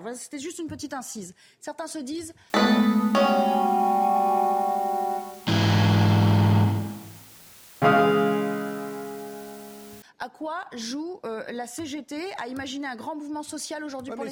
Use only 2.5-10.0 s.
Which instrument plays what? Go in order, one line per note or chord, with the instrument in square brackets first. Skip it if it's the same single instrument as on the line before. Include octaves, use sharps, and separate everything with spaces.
[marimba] G#3 A3 B3 [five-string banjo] A4 B4 [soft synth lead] D#6
[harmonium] G3 F#4 [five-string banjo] C#4 [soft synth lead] G#5
[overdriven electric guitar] G#2 E3
[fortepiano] C#3 E3 G#3 F5 D#6 F6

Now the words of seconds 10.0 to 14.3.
à quoi joue euh, la CGT à imaginer un grand mouvement social aujourd'hui pour les